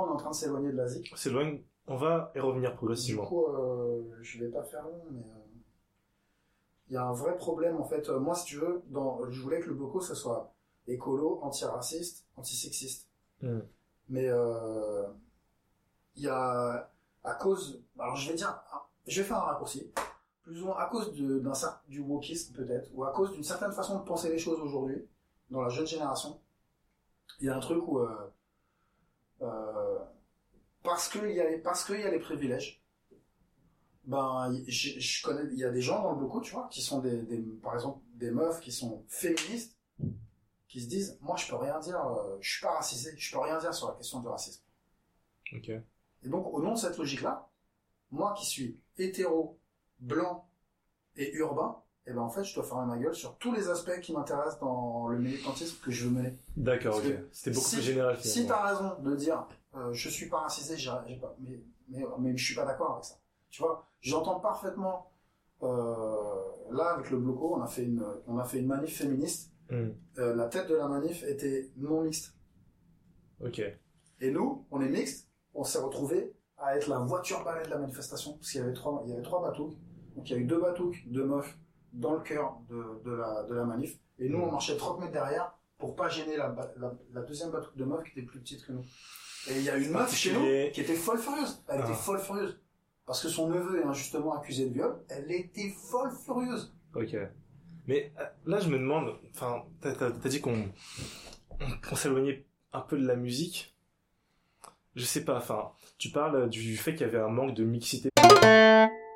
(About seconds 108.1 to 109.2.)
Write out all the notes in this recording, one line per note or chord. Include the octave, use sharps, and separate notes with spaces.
D4
F4
G#4
F4
A3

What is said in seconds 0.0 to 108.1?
on est en train de s'éloigner de la ZIC. C'est loin. On va y revenir Du progressivement. coup, euh, je vais pas faire long, mais euh, il y a un vrai problème en fait. Euh, moi, si tu veux, dans, je voulais que le Boko ça soit écolo, antiraciste, antisexiste. Mm. Mais euh, il y a à cause, alors je vais dire, je vais faire un raccourci, plus ou moins à cause de, d'un du wokisme peut-être, ou à cause d'une certaine façon de penser les choses aujourd'hui dans la jeune génération. Il y a un truc où euh, euh, parce que il y a les, parce qu'il y a les privilèges ben je, je connais il y a des gens dans le bloco tu vois qui sont des, des par exemple des meufs qui sont féministes qui se disent moi je peux rien dire euh, je suis pas racisé je peux rien dire sur la question du racisme Ok. et donc au nom de cette logique là moi qui suis hétéro blanc et urbain et ben en fait je dois fermer ma gueule sur tous les aspects qui m'intéressent dans le militantisme que je veux mener D'accord. Ok. C'était beaucoup si- plus général. si finalement. t'as raison de dire euh, je suis pas racisé, j'ai pas, mais, mais mais je suis pas d'accord avec ça. Tu vois, j'entends parfaitement. Euh, là avec le bloco, on a fait une on a fait une manif féministe. Hmm. Euh, la tête de la manif était non mixte. Ok. Et nous, on est mixte. On s'est retrouvés à être la voiture balai de la manifestation parce qu'il y avait trois il y avait trois batouks. Donc il y a eu deux batouks de meufs dans le cœur de, de la de la manif. Et nous, on marchait 30 mètres derrière pour pas gêner la, ba- la, la deuxième batouque de meuf qui était plus petite que nous. Et il y a une meuf chez nous qui était folle furieuse. Elle Ah. était folle furieuse. Parce que son neveu est injustement accusé de viol. Elle était folle furieuse. Ok. Mais euh, là, je me demande, enfin, t'as dit qu'on on, qu'on s'éloignait un peu de la musique. Je sais pas, enfin, tu parles du fait qu'il y avait un manque de mixité